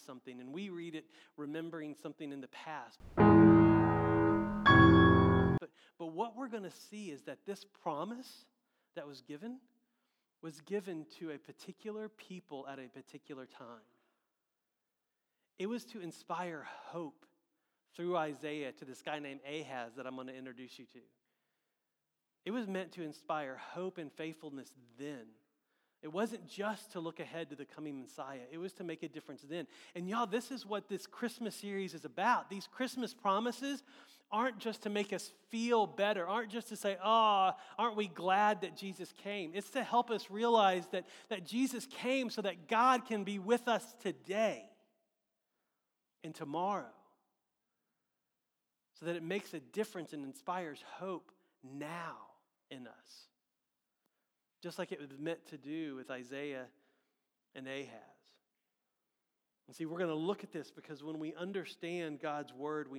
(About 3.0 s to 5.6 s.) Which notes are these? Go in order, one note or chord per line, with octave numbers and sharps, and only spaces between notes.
E2 A2 G#3
F1 A2 C#6 G#6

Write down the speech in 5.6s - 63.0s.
But, but what we're going to see is that this promise that was given was given to a particular people at a particular time. It was to inspire hope through Isaiah to this guy named Ahaz that I'm going to introduce you to. It was meant to inspire hope and faithfulness then. It wasn't just to look ahead to the coming Messiah, it was to make a difference then. And y'all, this is what this Christmas series is about. These Christmas promises aren't just to make us feel better, aren't just to say, oh, aren't we glad that Jesus came? It's to help us realize that, that Jesus came so that God can be with us today and tomorrow. So that it makes a difference and inspires hope now in us. Just like it was meant to do with Isaiah and Ahaz. And see, we're going to look at this because when we understand God's word, we